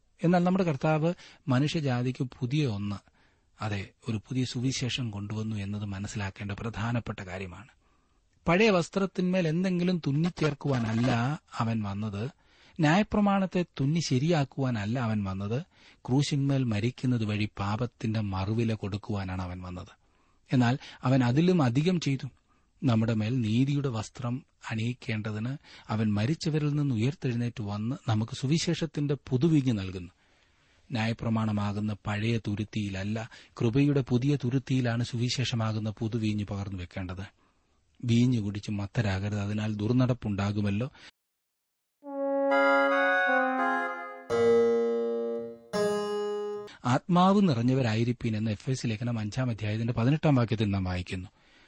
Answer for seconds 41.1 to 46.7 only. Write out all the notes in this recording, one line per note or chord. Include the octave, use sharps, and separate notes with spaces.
C#4
G#4 F5 B5
C#5 F#5 D#6
C4
F4 G#4
A#2
G#3